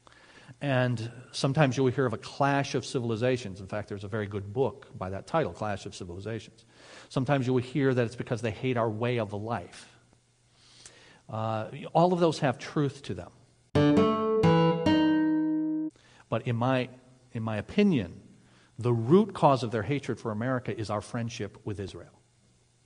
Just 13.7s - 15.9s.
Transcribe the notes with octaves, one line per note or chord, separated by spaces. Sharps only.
D3
A3
E3
D#4